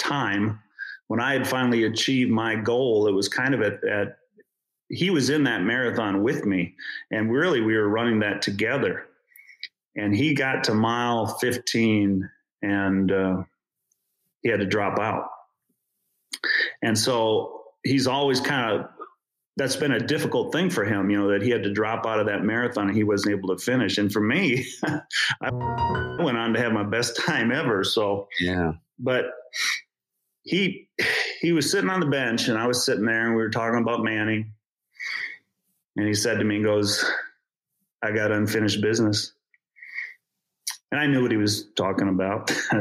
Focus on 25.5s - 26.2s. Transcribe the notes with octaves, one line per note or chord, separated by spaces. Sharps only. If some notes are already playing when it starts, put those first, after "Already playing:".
Already playing: B2
A#5
A#3
A#5
B1
F#6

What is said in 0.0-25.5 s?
time, when I had finally achieved my goal, it was kind of at, at he was in that marathon with me, and really we were running that together. And he got to mile 15, and uh, he had to drop out. And so he's always kind of that's been a difficult thing for him, you know, that he had to drop out of that marathon and he wasn't able to finish. And for me, I